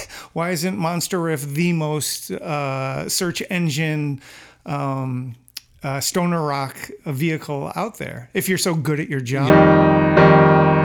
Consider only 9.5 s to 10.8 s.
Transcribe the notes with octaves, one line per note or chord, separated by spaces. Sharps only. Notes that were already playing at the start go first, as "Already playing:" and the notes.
Already playing: F2 D#3 G3 D#4
F2 D#3 G3